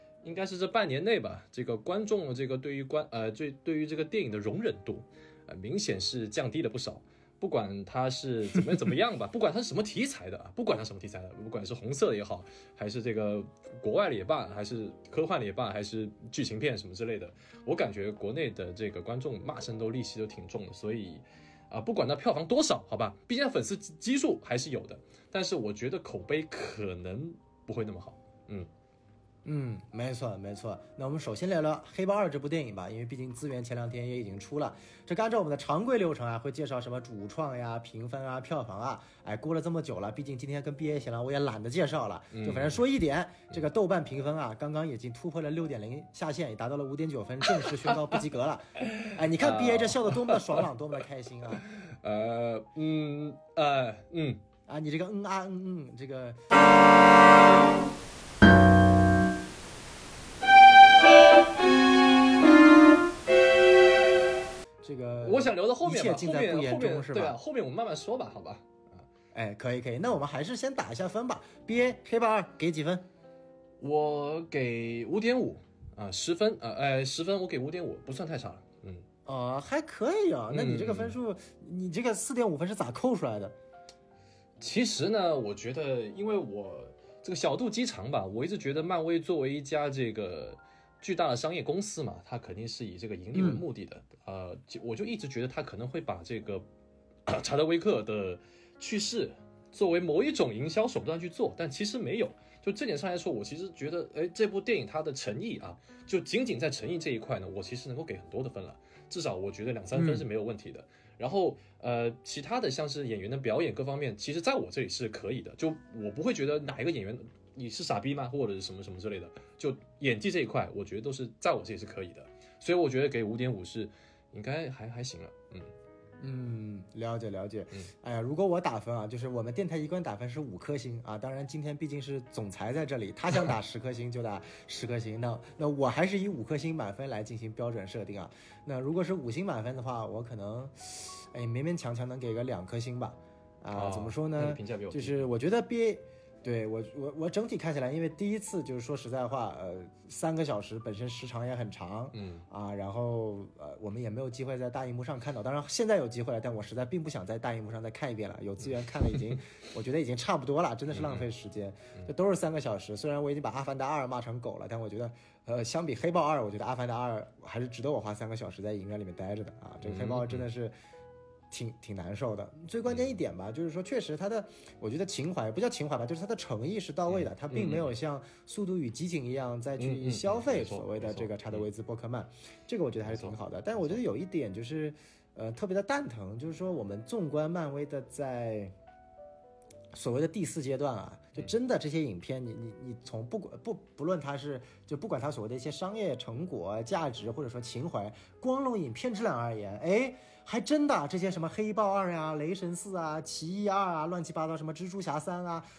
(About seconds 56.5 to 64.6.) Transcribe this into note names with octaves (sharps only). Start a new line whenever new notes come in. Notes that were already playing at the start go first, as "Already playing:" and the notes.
D3 G3 A#3 C#4
B1 F#2 G6
G5
E4 D5
C4 F#4 G#5
D4 D#4 F4
F#4 C5 E5 G5